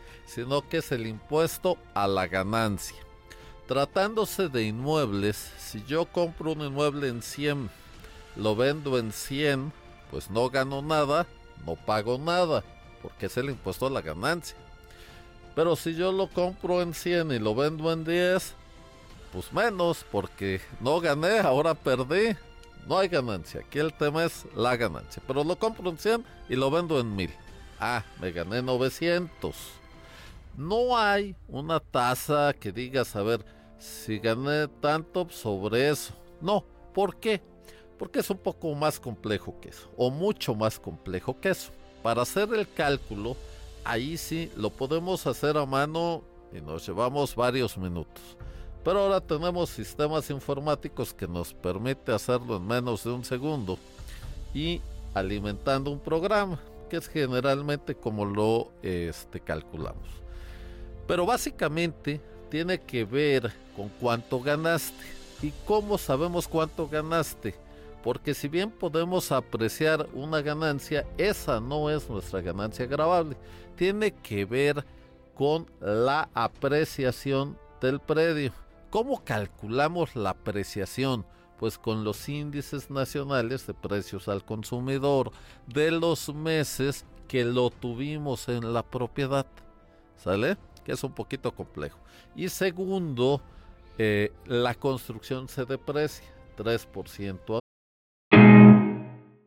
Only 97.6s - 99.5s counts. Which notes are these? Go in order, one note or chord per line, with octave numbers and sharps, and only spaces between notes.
B2 G#3 D#4 G#4